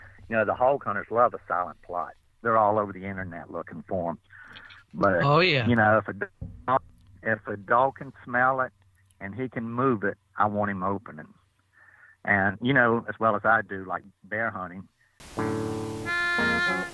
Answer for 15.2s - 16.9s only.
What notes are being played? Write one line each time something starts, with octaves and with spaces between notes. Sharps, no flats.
F#2 A2 D3
F4
F2 G#3 A#3
F3 F#3 C#4